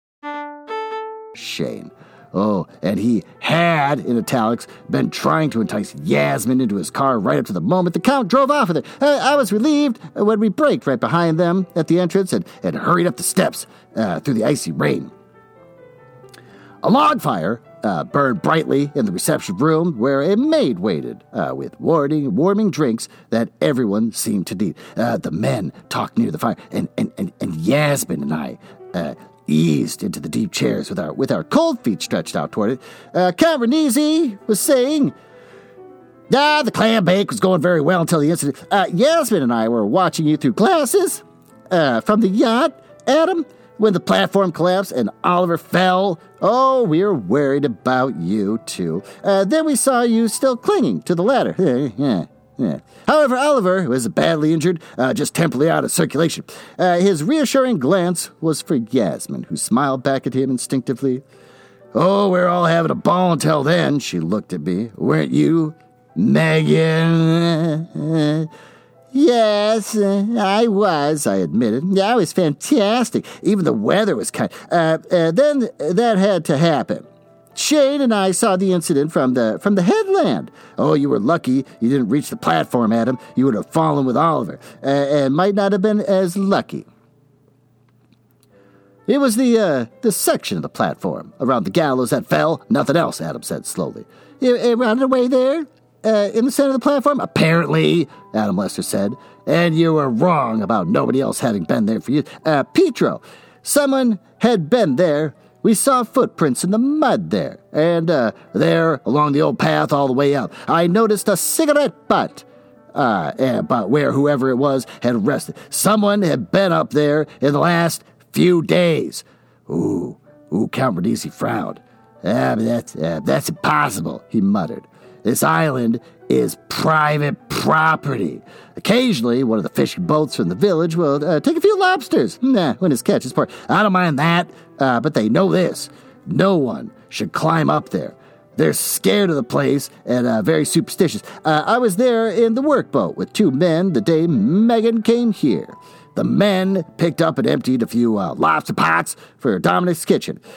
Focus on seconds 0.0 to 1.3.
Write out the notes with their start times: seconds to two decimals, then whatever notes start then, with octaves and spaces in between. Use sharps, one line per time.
0.23 D4
0.67 A4